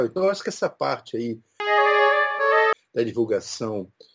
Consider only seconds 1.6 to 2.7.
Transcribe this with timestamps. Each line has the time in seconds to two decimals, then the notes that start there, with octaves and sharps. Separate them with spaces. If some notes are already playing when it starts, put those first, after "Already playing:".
Already playing: G#4
1.68 D#5
1.78 C#5
1.86 D5
1.99 C#5
2.12 D5
2.38 A4 C#5
2.52 D#5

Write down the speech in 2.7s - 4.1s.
da divulgação